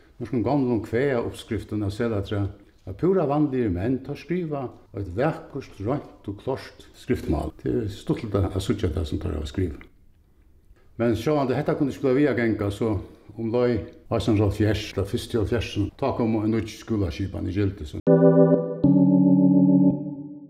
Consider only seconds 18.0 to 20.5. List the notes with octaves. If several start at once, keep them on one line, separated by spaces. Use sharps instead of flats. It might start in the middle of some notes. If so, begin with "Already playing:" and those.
E3 C4 G4 B4 D5
D3 F#3 C#4 D4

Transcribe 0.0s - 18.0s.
noen gamle kvea oppskriften av selatra. At pura vanlige menn tar skriva og et verkost, rønt og klorst skriftmal. Det er stortlet av suttja det som tar av skriva. Men sjåan, hetta kunne skulle vi genga, så om løy Asan Rolf Fjers, da fyrst til Fjers, tak om en utsk skolaskipan i gildi, så